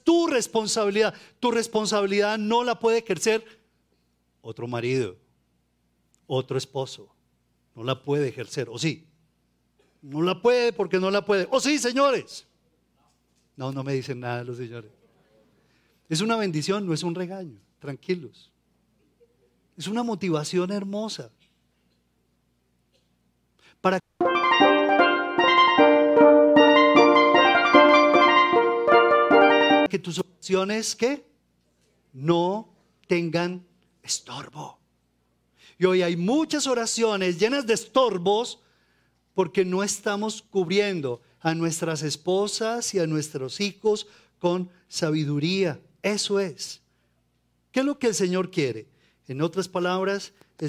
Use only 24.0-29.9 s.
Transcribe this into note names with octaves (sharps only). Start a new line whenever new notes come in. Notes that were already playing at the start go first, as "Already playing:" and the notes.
F4 C5
D6
C6
A#5
D4 G4 C5 G5
G5
F4 C5 F5
F4 A#5
C5 C6
C6
A#5
D4 A#4 G5
D4 A#4
D4 A#4 A#5
A#5
C6
D4 F4 A#4 D6
C6
F4 C5 A#5
G5
F5
D6
D4 F4 C5 C6
C6
D6
F4 C5 D6
C6
A#5
C6
F4 A#4
D5
F4 A#4 F5
D5
D4 G4 A#4 F5
G5
A#5
A#5
D4 G5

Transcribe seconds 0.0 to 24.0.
tu responsabilidad. Tu responsabilidad no la puede ejercer otro marido, otro esposo. No la puede ejercer, ¿o sí? No la puede porque no la puede. ¿O sí, señores? No, no me dicen nada los señores. Es una bendición, no es un regaño. Tranquilos. Es una motivación hermosa. Para